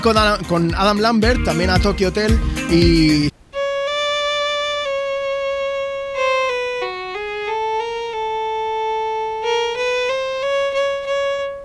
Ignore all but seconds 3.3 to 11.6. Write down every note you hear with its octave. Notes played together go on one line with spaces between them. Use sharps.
C#5
D5
C#5
C5
B4
F#4
G#4
A4
A#4
A4
A#4
B4
C5
C#5
C#5
C#5